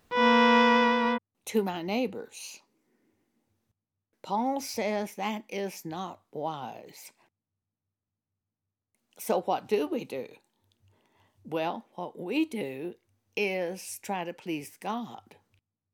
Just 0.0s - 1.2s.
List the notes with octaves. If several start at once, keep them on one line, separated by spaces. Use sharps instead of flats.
A#3 B4